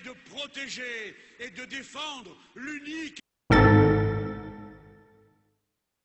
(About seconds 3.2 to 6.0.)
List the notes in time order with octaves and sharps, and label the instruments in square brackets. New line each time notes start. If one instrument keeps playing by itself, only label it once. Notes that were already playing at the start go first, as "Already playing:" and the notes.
[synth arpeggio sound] G#1 G#2 A4 A6